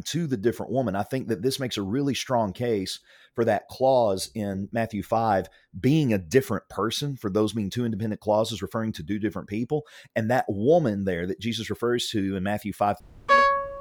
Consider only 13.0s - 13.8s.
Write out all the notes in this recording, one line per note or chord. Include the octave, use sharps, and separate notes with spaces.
C#5